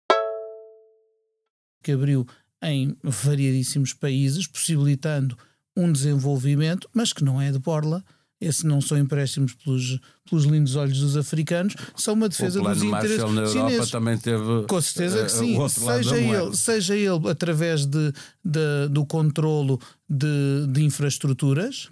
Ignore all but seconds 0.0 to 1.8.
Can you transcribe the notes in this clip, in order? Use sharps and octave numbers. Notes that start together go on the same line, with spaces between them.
A4 C#5 E5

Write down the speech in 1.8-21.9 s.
que abriu em variadíssimos países, possibilitando um desenvolvimento, mas que não é de borla, esse não são empréstimos pelos, pelos lindos olhos dos africanos, são uma defesa dos interesses na chineses. também teve Com certeza que sim, seja ele, seja ele através de, de do controlo de, de infraestruturas